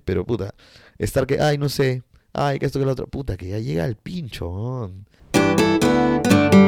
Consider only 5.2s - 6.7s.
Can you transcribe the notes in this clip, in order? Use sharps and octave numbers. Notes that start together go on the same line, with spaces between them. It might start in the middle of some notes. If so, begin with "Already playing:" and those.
G2 E3 D4 G4
E4 A4
D2 D3 B3 E4
B3
G2 D3 A3 D4
G3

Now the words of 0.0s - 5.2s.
Pero puta, estar que, ay, no sé, ay, que esto que lo otro, puta, que ya llega el pincho,